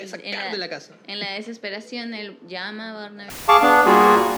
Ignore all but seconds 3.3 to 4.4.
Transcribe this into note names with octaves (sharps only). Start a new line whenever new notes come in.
G#4 F5 A5 C#6 D6
B3 D4
G3 A#3 F4 F#4 G#4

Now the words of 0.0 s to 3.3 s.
él- sacar de la casa. En la desesperación, él llama a Barnaby.